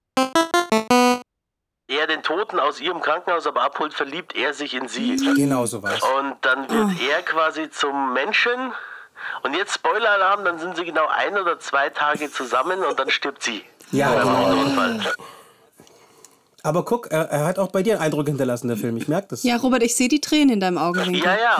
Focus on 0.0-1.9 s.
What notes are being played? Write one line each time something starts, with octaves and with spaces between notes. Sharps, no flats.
C4
E4
F4
A3
B3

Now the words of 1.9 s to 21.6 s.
er den Toten aus ihrem Krankenhaus aber abholt, verliebt er sich in sie. Genau so was. Und dann wird oh. er quasi zum Menschen und jetzt Spoiler-Alarm, dann sind sie genau ein oder zwei Tage zusammen und dann stirbt sie. Ja, genau. Aber guck, er, er hat auch bei dir einen Eindruck hinterlassen, der Film. Ich merke das. Ja, Robert, ich sehe die Tränen in deinem Augenwinkel. Ja, ja,